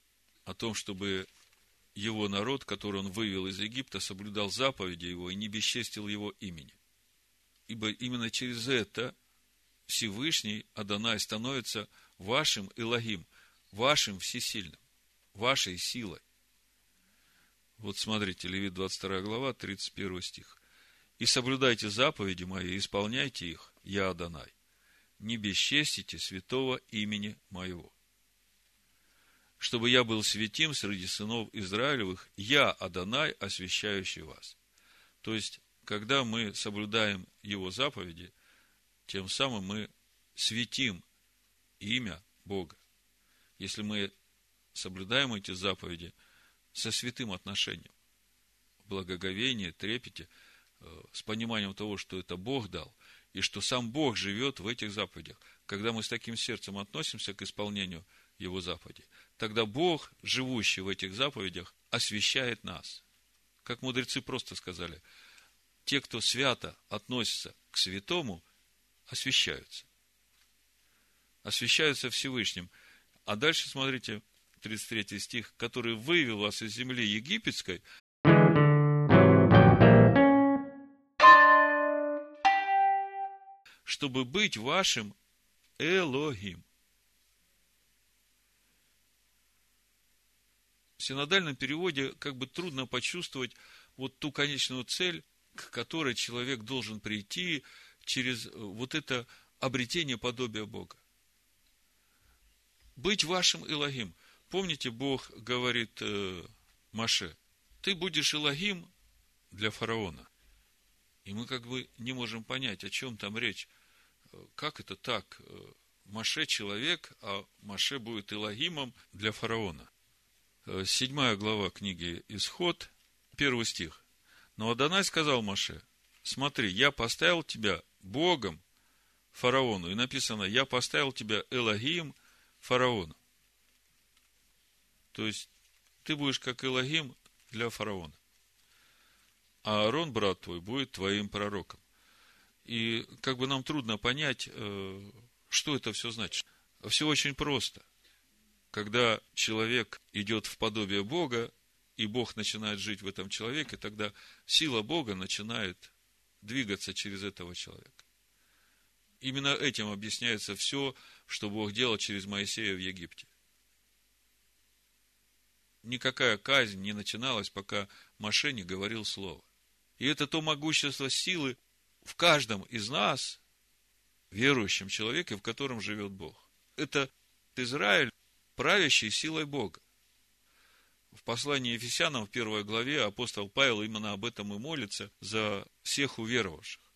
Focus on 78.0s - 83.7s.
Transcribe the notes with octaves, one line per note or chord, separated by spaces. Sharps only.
D3 E3 G#3
D3
G#2 C3 E3 F#3
A1 F2 D3 F#3 G5
A#1 E3 G3 A#3 E5
C#4
D4 D5 D#5 C6
G4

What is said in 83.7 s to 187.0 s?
чтобы быть вашим Элогим. В синодальном переводе как бы трудно почувствовать вот ту конечную цель, к которой человек должен прийти через вот это обретение подобия Бога. Быть вашим Элогим. Помните, Бог говорит э, Маше, ты будешь Илогим для фараона. И мы как бы не можем понять, о чем там речь. Как это так? Маше человек, а Маше будет Илогимом для фараона. Седьмая глава книги Исход, первый стих. Но Адонай сказал Маше, смотри, я поставил тебя Богом фараону. И написано, я поставил тебя Элогим фараону. То есть, ты будешь как Илогим для фараона. А Аарон, брат твой, будет твоим пророком. И как бы нам трудно понять, э, что это все значит. Все очень просто. Когда человек идет в подобие Бога, и Бог начинает жить в этом человеке, тогда сила Бога начинает двигаться через этого человека. Именно этим объясняется все, что Бог делал через Моисея в Египте никакая казнь не начиналась, пока Маше не говорил слово. И это то могущество силы в каждом из нас, верующем человеке, в котором живет Бог. Это Израиль, правящий силой Бога. В послании Ефесянам в первой главе апостол Павел именно об этом и молится за всех уверовавших.